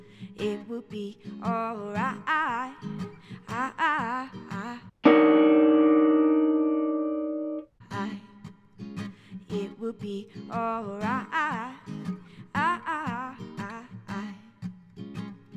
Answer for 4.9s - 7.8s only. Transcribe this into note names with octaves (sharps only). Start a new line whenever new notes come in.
D4 D#4 A#4 C#5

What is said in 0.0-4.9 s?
it would be alright. I, I,